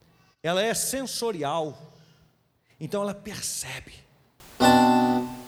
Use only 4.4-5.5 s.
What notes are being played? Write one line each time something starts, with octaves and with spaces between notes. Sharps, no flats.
B2 C4 D4 A5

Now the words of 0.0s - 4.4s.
ela é sensorial, então ela percebe.